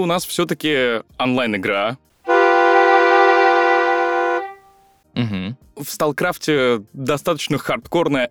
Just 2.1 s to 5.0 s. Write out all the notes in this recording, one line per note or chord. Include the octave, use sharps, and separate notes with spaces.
F4 G4 B4